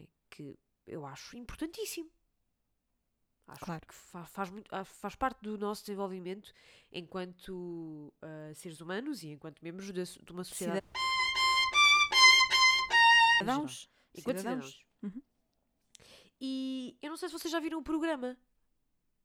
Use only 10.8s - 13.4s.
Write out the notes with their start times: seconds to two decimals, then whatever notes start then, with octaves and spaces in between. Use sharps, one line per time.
10.96 C6
11.36 C6
11.74 D6
12.13 C6
12.52 C6
12.91 A#5